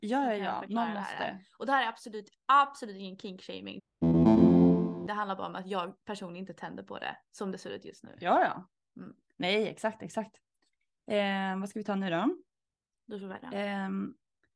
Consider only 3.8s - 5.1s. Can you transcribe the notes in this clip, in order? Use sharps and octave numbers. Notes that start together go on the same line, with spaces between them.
E2
E2
A2
F2